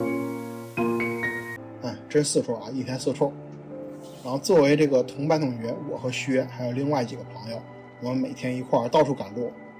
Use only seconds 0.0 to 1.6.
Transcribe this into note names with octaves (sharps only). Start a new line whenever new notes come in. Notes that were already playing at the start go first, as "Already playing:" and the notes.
Already playing: A#2 A#3 C#4 F4 C#7
A#2 A#3 F4 D#7
C#7
A#6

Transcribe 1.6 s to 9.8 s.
哎，真四处啊，一天四处。然后作为这个同班同学，我和薛还有另外几个朋友，我们每天一块儿到处赶路。